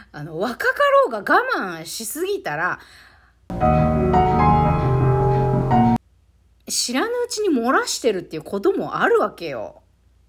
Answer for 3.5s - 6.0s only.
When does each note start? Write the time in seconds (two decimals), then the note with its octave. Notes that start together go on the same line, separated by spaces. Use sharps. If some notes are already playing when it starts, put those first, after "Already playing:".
Already playing: A#1
3.61 D#2 D#5 F#5
3.78 D#2
3.95 F#3
4.13 F1 F#5 A#5
4.31 D#2
4.39 G#5 C6
4.48 F1
4.65 F2
4.83 C3
5.01 C3
5.19 F1
5.37 F2
5.53 F2
5.71 A#2 F#5 A#5